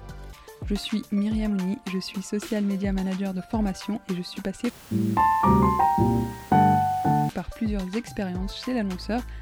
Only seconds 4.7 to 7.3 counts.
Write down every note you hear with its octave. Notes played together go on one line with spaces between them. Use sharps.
A2 G3
A5 C6
D2 C3 G3 A#5 D6
A5 C6
G5 A#5
C2 A#2 G3
G2 D3 A3 F#5 A5
D3 A3 F#5 A5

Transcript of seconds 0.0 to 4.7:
Je suis Myriam Mouni, je suis social media manager de formation et je suis passée